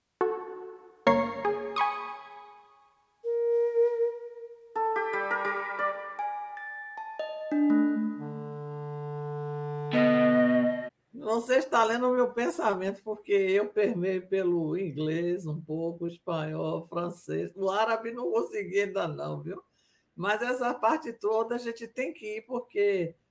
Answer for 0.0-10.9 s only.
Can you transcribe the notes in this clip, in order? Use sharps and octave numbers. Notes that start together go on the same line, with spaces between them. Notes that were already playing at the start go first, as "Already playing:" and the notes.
F#4 A4
G1 A#3 C#5 A#5 G#6 C7
G#4
G#5 B5 C#6 D#6
A#4
A4
G4
G3
A#4
G3
D5
G#5
A6
A5
D#5
D4
A3
D3
B2 D#5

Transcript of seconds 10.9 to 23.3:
Você está lendo o meu pensamento, porque eu permeio pelo inglês um pouco, espanhol, francês. O árabe não consegui ainda não, viu? Mas essa parte toda a gente tem que ir, porque